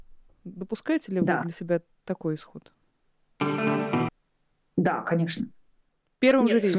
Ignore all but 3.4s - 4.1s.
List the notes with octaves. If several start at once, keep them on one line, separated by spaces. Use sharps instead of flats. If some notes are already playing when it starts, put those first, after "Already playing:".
D3 G3
A3
D3 G3
B2 E3